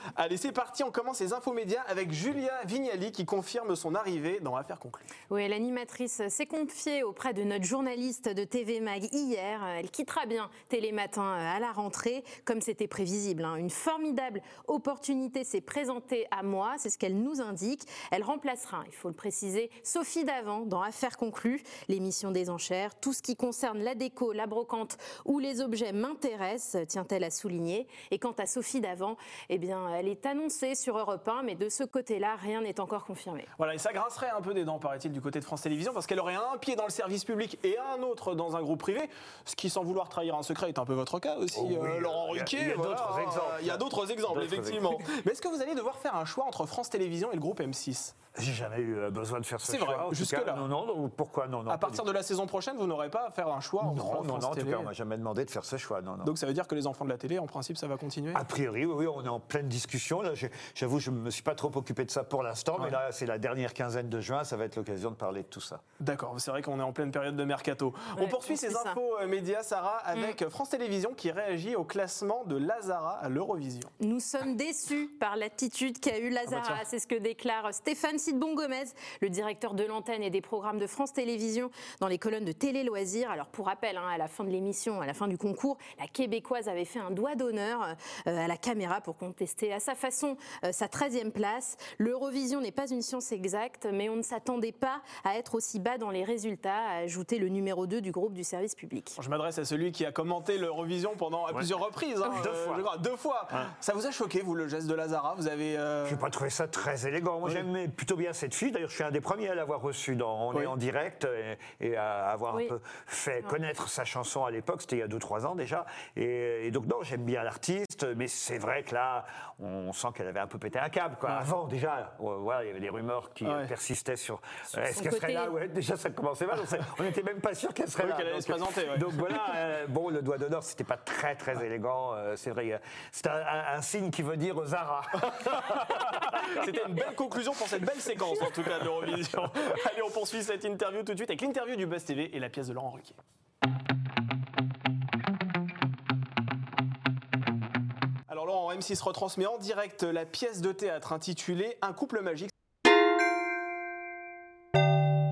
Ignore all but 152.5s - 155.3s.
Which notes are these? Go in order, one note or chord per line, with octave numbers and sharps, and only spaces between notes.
E4 F4 G#4 F5 A#5
G6 C7 D7
D3 D5 G5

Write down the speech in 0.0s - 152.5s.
Allez, c'est parti. On commence les infos médias avec Julia Vignali qui confirme son arrivée dans Affaires conclues. Oui, l'animatrice s'est confiée auprès de notre journaliste de TV Mag hier. Elle quittera bien Télématin à la rentrée, comme c'était prévisible. hein. Une formidable opportunité s'est présentée à moi, c'est ce qu'elle nous indique. Elle remplacera, il faut le préciser, Sophie Davant dans Affaires conclues, l'émission des enchères. Tout ce qui concerne la déco, la brocante ou les objets m'intéresse, tient-elle à souligner. Et quant à Sophie Davant, eh bien, elle est annoncée sur Europe 1, mais de ce côté-là, rien n'est encore confirmé. Voilà, et ça grincerait un peu des dents, paraît-il, du côté de France Télévisions, parce qu'elle aurait un pied dans le service public et un autre dans un groupe privé, ce qui, sans vouloir trahir un secret, est un peu votre cas aussi, Oh oui, euh, Laurent il y a- Ruquier. il y a voilà, d'autres exemples. Il y a d'autres exemples, D'autres effectivement. exemples. Mais est-ce que vous allez devoir faire un choix entre France Télévisions et le groupe M6 J'ai jamais eu euh, besoin de faire ce C'est choix. vrai, en tout jusque-là. Non, non, non, pourquoi non, non À partir de la saison prochaine, vous n'aurez pas à faire un choix entre Non, non, France non, en tout cas, on m'a jamais demandé de faire ce choix. Non, non. Donc ça veut dire que les enfants de la télé, en principe, ça va continuer? A priori, oui, oui, on est en pleine discussion. Là, j'avoue, je ne me suis pas trop occupé de ça pour l'instant, mais là, c'est la dernière quinzaine de juin, ça va être l'occasion de parler de tout ça. D'accord, c'est vrai qu'on est en pleine période de mercato. on poursuit ces infos euh, médias, Sarah, avec France Télévisions qui réagit au classement de Lazara à l'Eurovision. Nous sommes déçus par l'attitude qu'a eu Lazara. Ah bah c'est ce que déclare Stéphane Sidbon-Gomez, le directeur de l'antenne et des programmes de France Télévisions, dans les colonnes de Télé Loisirs. Alors, pour rappel, hein, à la fin de l'émission, à la fin du concours, la Québécoise avait fait un doigt d'honneur euh, à la caméra pour contester à sa façon euh, sa 13e place. L'Eurovision n'est pas une science exacte, mais on ne s'attendait pas à être aussi bas dans les résultats, a ajouté le numéro 2 du groupe du service public. Je m'adresse à celui qui a commenté l'Eurovision pendant à plusieurs reprises. hein, Deux euh, fois. je crois, deux fois. Ça vous a choqué, vous, le geste de Lazara? Vous avez. euh, Je n'ai pas trouvé ça très élégant. Moi, j'aimais plutôt bien cette fille. D'ailleurs, je suis un des premiers à l'avoir reçue dans On Oui. est en direct et, et à avoir Oui. un peu fait connaître sa chanson à l'époque. C'était il y a 2-3 ans déjà. Et, et donc, non, j'aime bien l'artiste, mais c'est vrai que là, on sent qu'elle avait un peu pété un câble. Quoi. Avant, déjà, euh, voilà, il y avait des rumeurs qui Ouais. persistaient sur, Sur est-ce qu'elle serait là? Ouais, Déjà, ça commençait mal. On n'était même pas sûr qu'elle serait Oui, là. qu'elle allait Donc, se présenter, ouais. donc voilà, euh, bon, le doigt d'honneur, c'était pas très très élégant, euh, c'est vrai. euh, C'est un, un- un signe qui veut dire Zara. C'était une belle conclusion pour cette belle séquence, en tout cas, de l'Eurovision. Allez, on poursuit cette interview tout de suite avec l'interview du Buzz TV et la pièce de Laurent Ruquier. Alors Laurent, M6 retransmet en direct la pièce de théâtre intitulée Un couple magique.